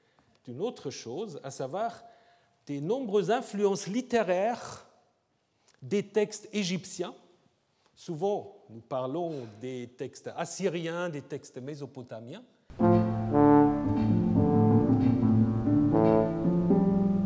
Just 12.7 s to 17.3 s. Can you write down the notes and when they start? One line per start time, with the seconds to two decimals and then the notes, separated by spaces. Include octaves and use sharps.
12.80 A2 F3
13.32 D3
13.84 G2
13.97 A2
14.10 F3
14.23 A2
14.36 G2 D3
14.53 A2
14.71 A#2
14.88 C3
15.05 A#2
15.23 A2
15.40 A#2
15.66 D3
15.92 A2 E3
16.44 F3
16.70 G3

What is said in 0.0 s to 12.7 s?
d'une autre chose, à savoir des nombreuses influences littéraires des textes égyptiens. Souvent, nous parlons des textes assyriens, des textes mésopotamiens,